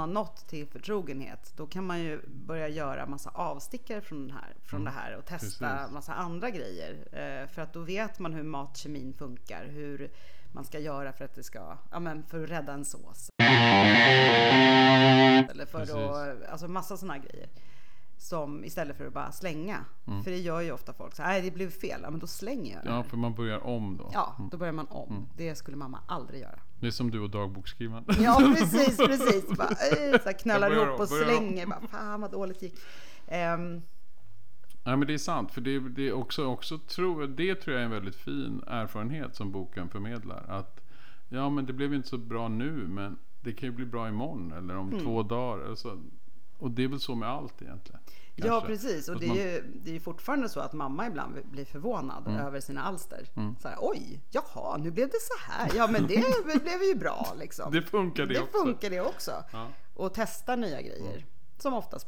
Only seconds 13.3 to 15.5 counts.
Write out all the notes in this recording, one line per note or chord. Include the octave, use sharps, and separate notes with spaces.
A#2
C3
A#2
G2
G#2
A#2
C3
A#2
C3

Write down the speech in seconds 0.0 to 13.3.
har nått till förtrogenhet då kan man ju börja göra massa avstickare från, den här, från det här och testa Mm. Precis. massa andra grejer. Eh, för att då vet man hur matkemin funkar, hur man ska göra för att det ska, ja men för att rädda en sås